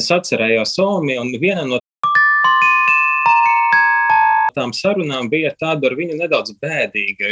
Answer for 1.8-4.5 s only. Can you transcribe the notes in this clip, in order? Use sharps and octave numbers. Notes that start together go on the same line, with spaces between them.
D6
A6
C6
D#7
E7
A#5
C#7
G#6
A5